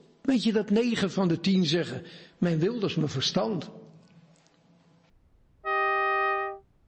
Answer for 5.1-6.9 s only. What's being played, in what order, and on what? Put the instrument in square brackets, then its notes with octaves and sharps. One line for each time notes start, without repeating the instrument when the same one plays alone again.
[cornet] G4 [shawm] D#5